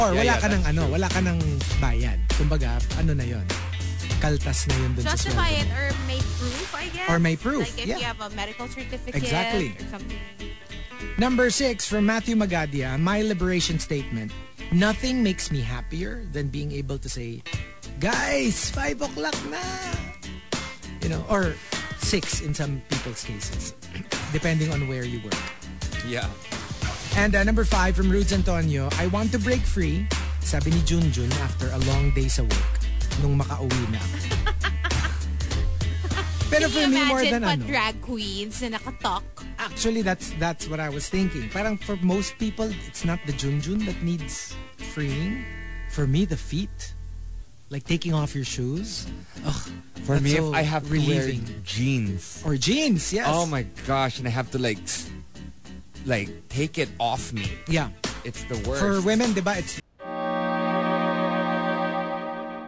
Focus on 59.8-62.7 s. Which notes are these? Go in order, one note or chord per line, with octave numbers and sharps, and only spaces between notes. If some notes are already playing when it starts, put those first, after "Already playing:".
F3 A#3 D#4 G4 C#5